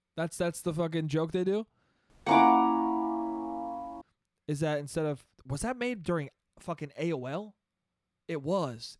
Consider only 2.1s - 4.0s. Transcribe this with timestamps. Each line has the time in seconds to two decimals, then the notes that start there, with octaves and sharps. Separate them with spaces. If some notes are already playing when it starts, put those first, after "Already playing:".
2.27 A#3 C#4 E4 F#5 A#5 D6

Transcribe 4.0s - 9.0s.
Is that instead of was that made during fucking AOL? It was.